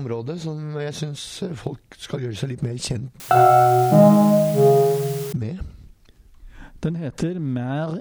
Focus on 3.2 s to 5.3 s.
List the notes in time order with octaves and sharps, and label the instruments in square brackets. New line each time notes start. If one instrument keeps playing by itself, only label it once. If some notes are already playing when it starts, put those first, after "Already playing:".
[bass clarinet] B2 [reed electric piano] F5 F#5 E6
[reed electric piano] D#3 [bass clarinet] G#3
[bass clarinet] C#3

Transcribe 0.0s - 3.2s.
område som jeg syns folk skal gjøre seg litt mer kjent